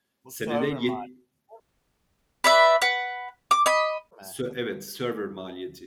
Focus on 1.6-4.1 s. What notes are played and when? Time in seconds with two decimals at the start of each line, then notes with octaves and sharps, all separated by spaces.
2.44 B4 D5 E5
2.82 B4 F#5
3.51 D6
3.66 D#5 B5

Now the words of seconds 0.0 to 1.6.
Bu senede yedi,